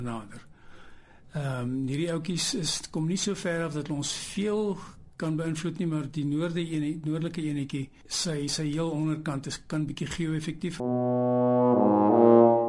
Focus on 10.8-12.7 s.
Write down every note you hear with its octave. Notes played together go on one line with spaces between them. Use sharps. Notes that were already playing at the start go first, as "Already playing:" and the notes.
Already playing: B2
G#2
A#2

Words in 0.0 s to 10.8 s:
benader. Ehm um, hierdie ouetjies is kom nie so ver af dat ons veel kan beïnvloed nie maar die noorde een noordelike enetjie sy sy heel onderkant is kan bietjie geo-effektief